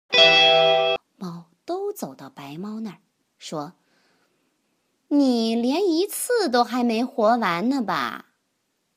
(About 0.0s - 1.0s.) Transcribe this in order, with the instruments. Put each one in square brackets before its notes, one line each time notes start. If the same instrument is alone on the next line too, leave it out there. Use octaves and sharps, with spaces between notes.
[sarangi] G4 [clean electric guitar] B4 E5